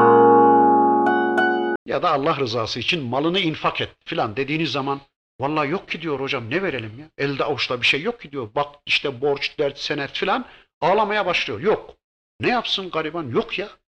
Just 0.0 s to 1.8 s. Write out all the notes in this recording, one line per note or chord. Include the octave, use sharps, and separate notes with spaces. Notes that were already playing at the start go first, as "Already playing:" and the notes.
Already playing: A#2 G#3 C#4 F#5
F#5
F#5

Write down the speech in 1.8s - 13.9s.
Ya da Allah rızası için malını infak et filan dediğiniz zaman vallahi yok ki diyor hocam ne verelim ya? Elde avuçta bir şey yok ki diyor. Bak işte borç, dert, senet filan ağlamaya başlıyor. Yok. Ne yapsın gariban? Yok ya.